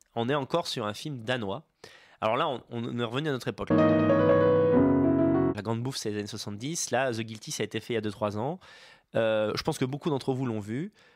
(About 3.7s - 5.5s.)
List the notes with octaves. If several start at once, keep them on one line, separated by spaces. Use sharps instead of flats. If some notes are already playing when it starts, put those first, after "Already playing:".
Already playing: G#2 E3 A#3 D#4 C#5
D#5
D#5
D#5
C#5
B4
C#5
B4
F#2 C#3 F#3 B3
E4
E4
F#4